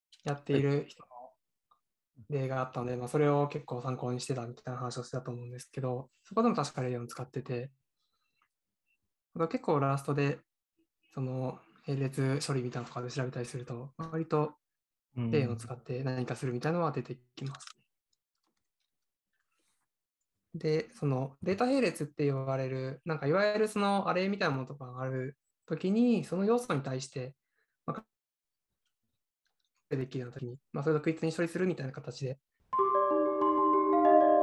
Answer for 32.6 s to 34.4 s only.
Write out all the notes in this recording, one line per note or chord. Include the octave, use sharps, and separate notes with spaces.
C6
G4 D6
D5
D#4
G4
D#4 C6
D#4
G4
D#4 F5
D#4 D#5
D5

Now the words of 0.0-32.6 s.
やっている人の例があったので、まあ、それを結構参考にしてたみたいな話をしてたと思うんですけど、そこでも確かレイヨン使ってて、あと結構ラストで、その、並列処理みたいなとかで調べたりすると、割とうんレイヨンを使って何かするみたいなのは出てきます。で、そのデータ並列って言われる、なんかいわゆるそのアレイみたいなものとかがあるときに、その要素に対して、まあ、できるようなときに、まあ、それをクイッツに処理するみたいな形で、